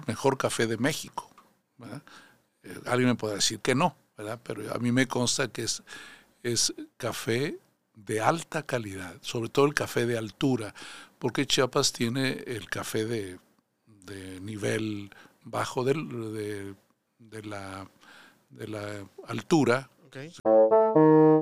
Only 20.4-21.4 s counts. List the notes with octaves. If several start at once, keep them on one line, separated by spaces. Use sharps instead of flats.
A2
A3
D#3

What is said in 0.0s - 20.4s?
mejor café de México. Eh, alguien me puede decir que no, ¿verdad? Pero a mí me consta que es, es café de alta calidad, sobre todo el café de altura, porque Chiapas tiene el café de, de nivel bajo de, de la de la altura.